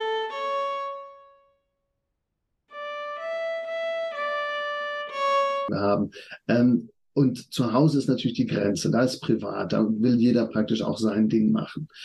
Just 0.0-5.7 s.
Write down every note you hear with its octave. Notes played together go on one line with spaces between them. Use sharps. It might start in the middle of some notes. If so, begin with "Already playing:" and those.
Already playing: A4
C#5
D5
E5
E5
D5
C#5